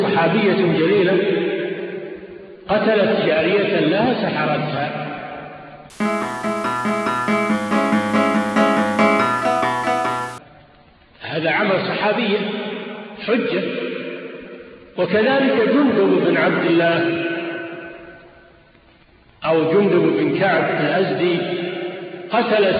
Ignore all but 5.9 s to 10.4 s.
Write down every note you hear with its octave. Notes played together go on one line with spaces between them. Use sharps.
G#3 E4
B2
G#3 E4
B2
G#3 E4
B2
G#3 E4
G#2
G#3 C#4 E4
G#2
G#3 C#4 E4
G#2
G#3 C#4 E4
G#2
G#3 C#4 E4
B2
B3 E4
B2
B3 E4
B2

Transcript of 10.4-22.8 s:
هذا عمل صحابية حجة. وكذلك جندب بن عبد الله أو جندب بن كعب الأزدي قتل